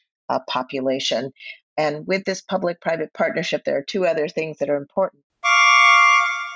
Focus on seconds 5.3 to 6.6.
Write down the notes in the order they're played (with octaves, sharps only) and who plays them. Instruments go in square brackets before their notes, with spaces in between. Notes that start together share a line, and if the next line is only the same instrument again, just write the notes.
[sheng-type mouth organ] F5 C#6 D6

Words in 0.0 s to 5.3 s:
uh, population. And with this public private partnership, there are two other things that are important.